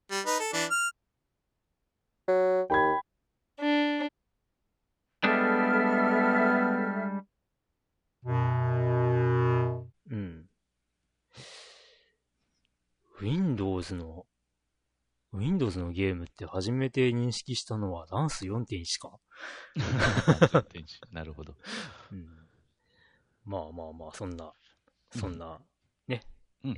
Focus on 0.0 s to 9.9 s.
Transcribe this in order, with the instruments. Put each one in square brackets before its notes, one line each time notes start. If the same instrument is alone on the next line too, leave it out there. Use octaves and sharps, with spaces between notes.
[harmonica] G3
D#4 B4
A4
E3 D4
F6
[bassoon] F#3
[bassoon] D#2 [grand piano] G5 B5 G#6
[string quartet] D4
[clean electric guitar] G3 G#3 D4 [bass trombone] B3 [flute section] A4 E5 F6
[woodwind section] F#2 B2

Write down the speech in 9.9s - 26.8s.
うん。Windows の、Windows のゲームって初めて認識したのはランス4.1か。3.1 なるほど。うん。まあまあまあ、そんな、そんな、うん。